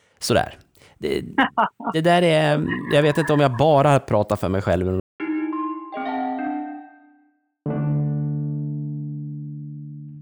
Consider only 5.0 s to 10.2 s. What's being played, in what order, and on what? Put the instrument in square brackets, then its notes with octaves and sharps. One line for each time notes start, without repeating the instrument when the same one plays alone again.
[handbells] D#4 E4 G4
C6
C4 G#4 D#5 G5
F5 F#5 A5
D4
[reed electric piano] D3 A3 D4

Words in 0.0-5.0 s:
sådär. Det, det, där är, jag vet inte om jag bara pratar för mig själv, men om